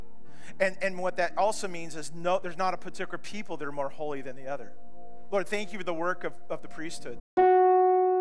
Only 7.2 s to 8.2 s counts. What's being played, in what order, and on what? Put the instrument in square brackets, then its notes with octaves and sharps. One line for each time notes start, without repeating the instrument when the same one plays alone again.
[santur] F#4